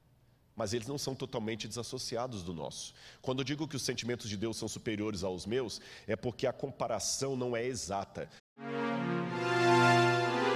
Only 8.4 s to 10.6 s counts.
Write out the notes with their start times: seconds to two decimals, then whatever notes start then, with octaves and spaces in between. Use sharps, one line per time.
8.56 C#3 A#3
8.86 F3
9.23 B2 F4 F5 A5
10.23 A#3 C4 G4 G#4 B4